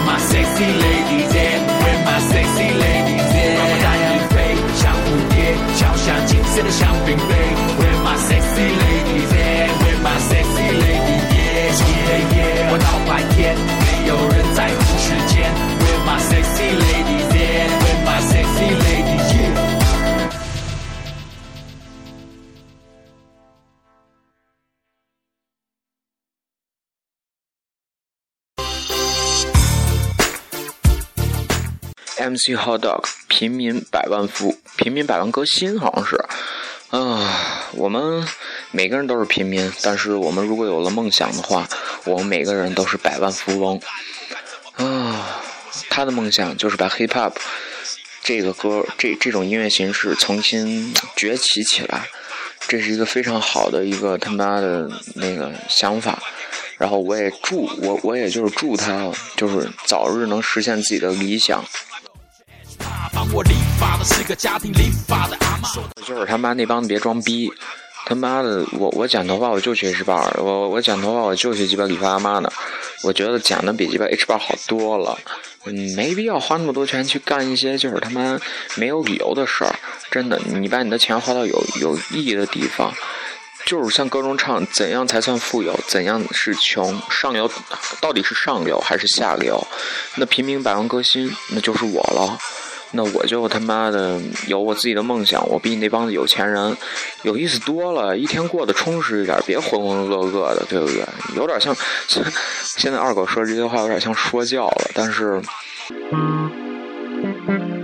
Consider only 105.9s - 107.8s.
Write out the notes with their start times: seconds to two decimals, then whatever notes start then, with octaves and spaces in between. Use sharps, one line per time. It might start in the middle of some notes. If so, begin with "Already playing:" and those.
Already playing: B3 D4 F4 G#4
106.12 D#3
107.23 F3 G3 G#3 D4 F4 C5
107.48 G3